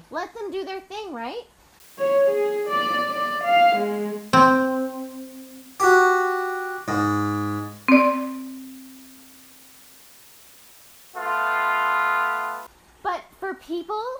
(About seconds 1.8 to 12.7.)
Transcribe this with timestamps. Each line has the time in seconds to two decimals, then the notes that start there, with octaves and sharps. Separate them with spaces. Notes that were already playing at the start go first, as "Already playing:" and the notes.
1.98 C#5
2.28 G#4
2.68 D5
3.07 D5
3.44 F5
3.76 G#3
4.33 C4
5.80 F#4 G4
6.88 G#2
7.88 C4 D5
11.16 A3 B3 F4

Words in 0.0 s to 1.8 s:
Let them do their thing, right?